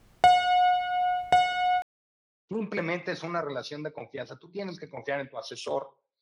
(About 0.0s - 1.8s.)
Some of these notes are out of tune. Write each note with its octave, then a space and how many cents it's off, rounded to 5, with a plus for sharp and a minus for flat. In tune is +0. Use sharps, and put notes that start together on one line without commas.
F#5 -40
F#5 -35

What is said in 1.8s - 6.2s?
Simplemente es una relación de confianza. Tú tienes que confiar en tu asesor,